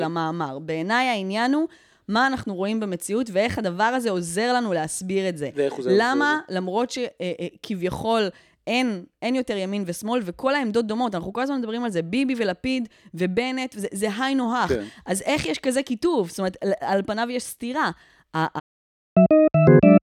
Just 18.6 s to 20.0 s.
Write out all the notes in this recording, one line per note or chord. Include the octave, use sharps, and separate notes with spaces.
F#3 E5
D#4 D#5
D#3 E5
D3 E3 B3 F#4 G#4 C5
F#3 G#3 D4 D5 E5